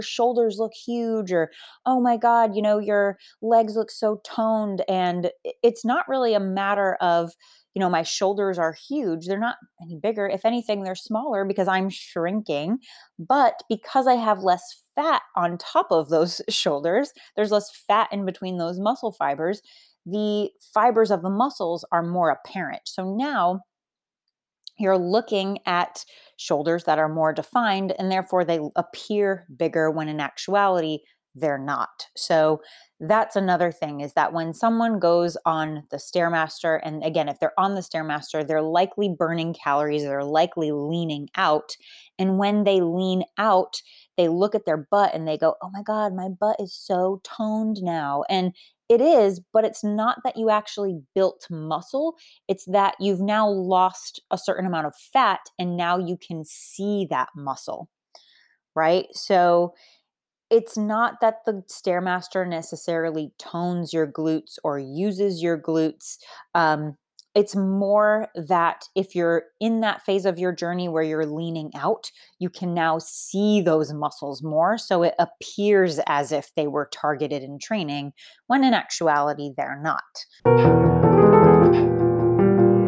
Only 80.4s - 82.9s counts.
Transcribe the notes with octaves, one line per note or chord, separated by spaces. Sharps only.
B2 A#4
E2
E2
E2 A4
G4
G#3 G#4
A4
E2 G#4
A#2 G4
A#2
A#2
A#2
G3
A#2